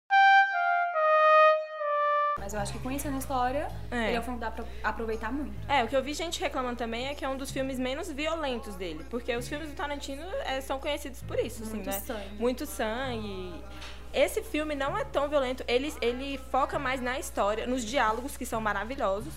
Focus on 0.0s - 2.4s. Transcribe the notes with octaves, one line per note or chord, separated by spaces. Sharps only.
G5
F5
D#5
D5